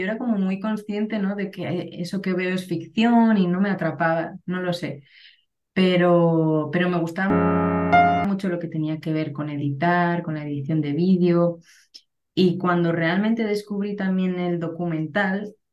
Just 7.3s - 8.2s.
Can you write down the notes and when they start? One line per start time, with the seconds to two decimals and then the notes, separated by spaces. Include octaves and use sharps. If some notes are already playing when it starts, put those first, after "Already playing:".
Already playing: F#2 F3 G#3
7.93 F5